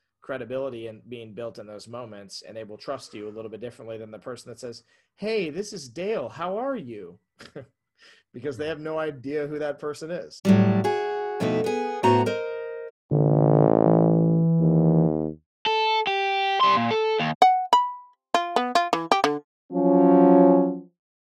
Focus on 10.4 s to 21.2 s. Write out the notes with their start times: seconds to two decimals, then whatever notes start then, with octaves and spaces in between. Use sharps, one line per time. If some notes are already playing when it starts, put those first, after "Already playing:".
10.45 A2 F#3 G3
10.84 F#4 G#4
11.40 F2 B2 A3 D#4 E4
11.64 B3 G#4
12.03 A2 A3 B3 F#4 C5 A#5
12.26 A#4 C5 D#5
13.11 A1 D3
13.86 E3
14.60 D#2
15.66 A4
16.07 G4
16.61 G3 C6
16.77 A#2
16.91 A4
17.20 D#2
17.42 F#5
17.73 B5
18.34 F4
18.56 B3
18.75 F4
18.93 E3
19.12 G4
19.24 D3
19.72 F3 F#3 C#4